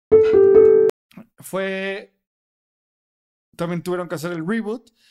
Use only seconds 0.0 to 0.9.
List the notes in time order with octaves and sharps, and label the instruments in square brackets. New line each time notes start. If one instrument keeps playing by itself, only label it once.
[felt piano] A4
G4
A4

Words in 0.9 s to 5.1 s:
fue, también tuvieron que hacer el reboot